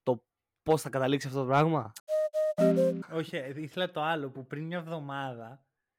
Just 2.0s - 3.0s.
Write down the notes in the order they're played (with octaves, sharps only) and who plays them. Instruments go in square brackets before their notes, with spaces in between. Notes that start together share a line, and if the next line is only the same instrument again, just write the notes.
[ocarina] D#5
D#5
[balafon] F3 G#3 C4 G4 [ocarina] D#5
[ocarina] C5